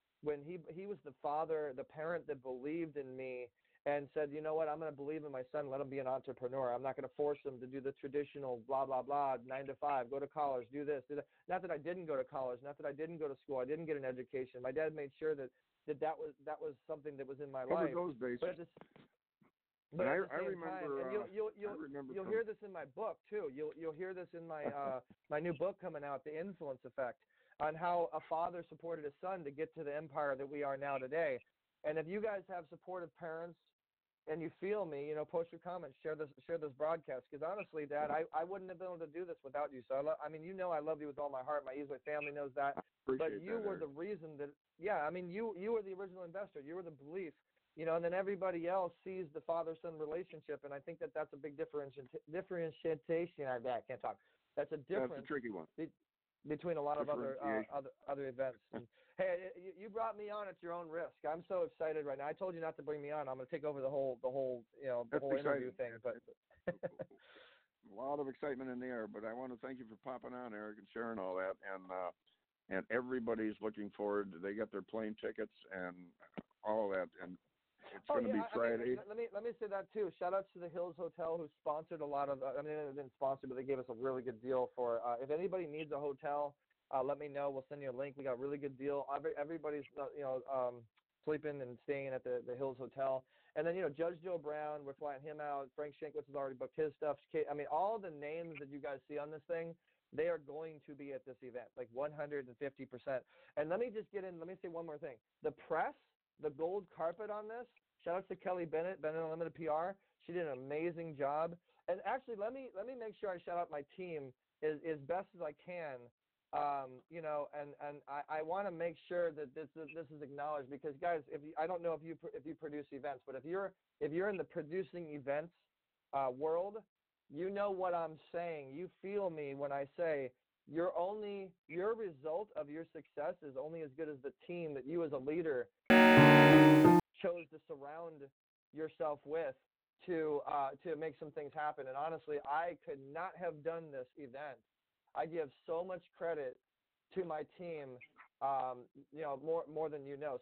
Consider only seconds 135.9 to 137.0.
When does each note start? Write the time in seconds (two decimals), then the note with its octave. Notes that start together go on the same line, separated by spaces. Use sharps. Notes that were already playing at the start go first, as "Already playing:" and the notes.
Already playing: D#3 F#3 A#3
136.17 D3
136.51 D#4
136.84 F3